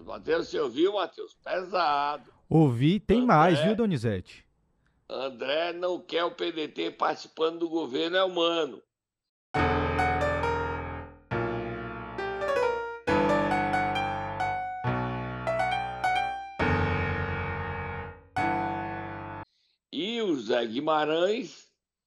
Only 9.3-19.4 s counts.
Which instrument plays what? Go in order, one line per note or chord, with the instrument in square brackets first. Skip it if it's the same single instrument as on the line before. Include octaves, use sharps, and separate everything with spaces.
[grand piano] E1 E2 D3 F#5
F#5
D5
A#4
B1 A#2
G4
D5
C#5
B4
A#4
G1 G2 E3 B4
D5
F#5
F#5
G5
F#5
B1 B2
E5
F#5
G5
F#5
G5
F#1 E2 D3
G1 G2 E3 F#5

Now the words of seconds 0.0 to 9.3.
Matheus, você ouviu, Matheus? Pesado. Ouvi, tem André, mais, viu, Donizete? André não quer o PDT participando do governo, é humano.